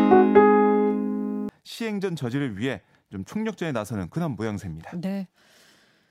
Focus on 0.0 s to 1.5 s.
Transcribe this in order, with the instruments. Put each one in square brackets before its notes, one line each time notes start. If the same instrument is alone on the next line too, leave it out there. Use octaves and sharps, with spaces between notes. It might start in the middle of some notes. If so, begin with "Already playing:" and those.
Already playing: [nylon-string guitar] G#3 C4 D#4
[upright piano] F#4
G#4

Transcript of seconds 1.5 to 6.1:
시행전 저지를 위해 좀 총력전에 나서는 그런 모양새입니다. 네.